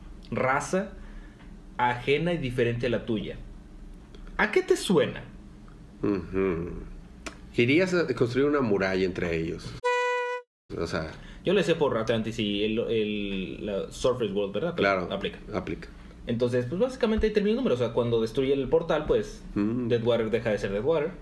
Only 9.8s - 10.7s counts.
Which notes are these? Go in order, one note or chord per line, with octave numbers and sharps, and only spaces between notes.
B4